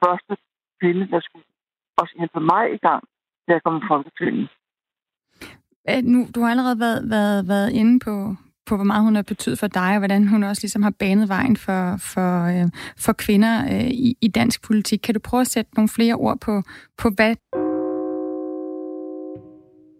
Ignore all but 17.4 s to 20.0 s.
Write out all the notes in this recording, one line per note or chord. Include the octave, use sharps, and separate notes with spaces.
D#4 F#4 C5